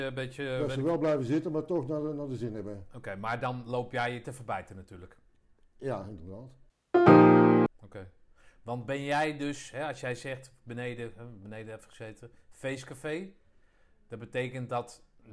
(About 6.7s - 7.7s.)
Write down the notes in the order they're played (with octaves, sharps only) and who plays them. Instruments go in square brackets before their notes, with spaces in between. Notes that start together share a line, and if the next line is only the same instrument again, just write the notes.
[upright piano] F4
A#2 F3 A#3 D#4 G4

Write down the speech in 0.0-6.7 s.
een beetje dat ze wel blijven zitten, maar toch naar de, naar de zin hebben. Oké, maar dan loop jij je te verbijten natuurlijk. Ja, inderdaad.